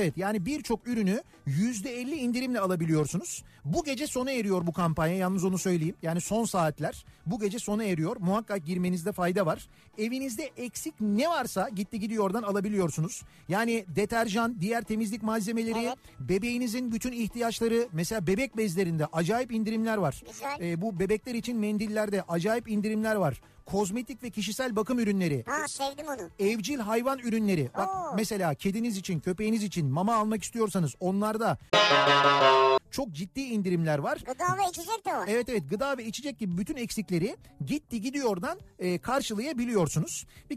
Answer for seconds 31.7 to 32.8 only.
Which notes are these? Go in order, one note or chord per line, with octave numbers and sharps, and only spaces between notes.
F3 G#3
C#3
C#3
C#3
C3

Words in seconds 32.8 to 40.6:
çok ciddi indirimler var. Gıda ve içecek de var. Evet evet gıda ve içecek gibi bütün eksikleri gitti gidiyordan e, karşılayabiliyorsunuz. Bir